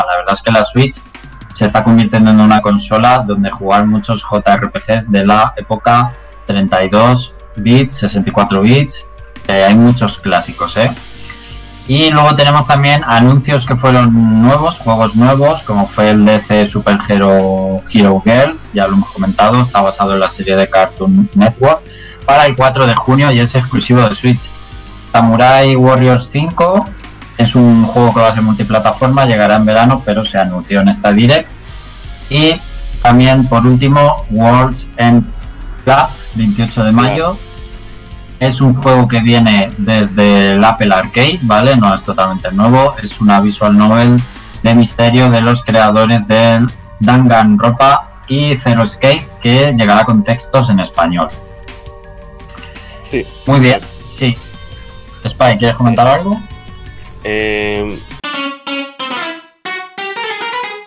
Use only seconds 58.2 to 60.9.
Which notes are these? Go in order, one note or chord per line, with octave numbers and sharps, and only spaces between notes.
D4
C#4
C#4
C4
B3
F4
E4
F#4
G4
A#4
A4
G#4
A#4
B4
G#4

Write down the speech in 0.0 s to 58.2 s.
La verdad es que la Switch se está convirtiendo en una consola donde jugar muchos JRPGs de la época 32 bits, 64 bits. Eh, hay muchos clásicos, ¿eh? Y luego tenemos también anuncios que fueron nuevos, juegos nuevos, como fue el DC Super Hero, Hero Girls, ya lo hemos comentado, está basado en la serie de Cartoon Network, para el 4 de junio y es exclusivo de Switch. Samurai Warriors 5 es un juego que va a ser multiplataforma, llegará en verano, pero se anunció en esta direct. Y también, por último, Worlds End Club, 28 de mayo. Es un juego que viene desde el Apple Arcade, ¿vale? No es totalmente nuevo. Es una visual novel de misterio de los creadores del Danganronpa y Zero Escape, que llegará con textos en español. Sí. Muy bien, sí. Spy, ¿quieres comentar algo? Eh,